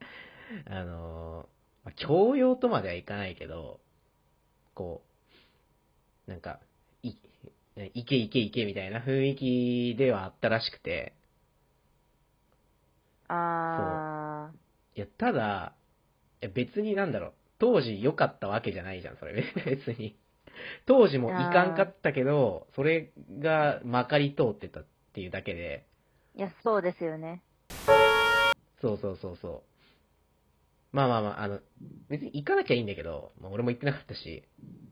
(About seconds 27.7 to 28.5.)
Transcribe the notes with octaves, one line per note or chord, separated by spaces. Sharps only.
A4 A#4 C#5